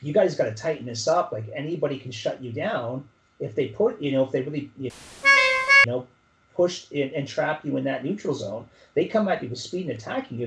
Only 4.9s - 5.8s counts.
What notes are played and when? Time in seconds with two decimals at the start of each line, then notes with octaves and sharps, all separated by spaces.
5.25 C#5
5.37 C5
5.68 C#5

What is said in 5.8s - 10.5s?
know, pushed in and trap you in that neutral zone. They come at you with speed and attacking you.